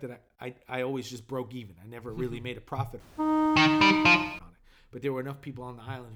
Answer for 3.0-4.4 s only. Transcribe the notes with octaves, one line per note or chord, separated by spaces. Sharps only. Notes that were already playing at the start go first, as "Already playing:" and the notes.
D#4
D#3
G3
F3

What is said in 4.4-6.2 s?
on it. But there were enough people on the island